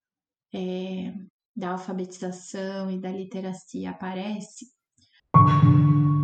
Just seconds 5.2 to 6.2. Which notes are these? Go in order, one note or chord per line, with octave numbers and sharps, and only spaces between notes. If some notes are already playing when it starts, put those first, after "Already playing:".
D3 C#6
D3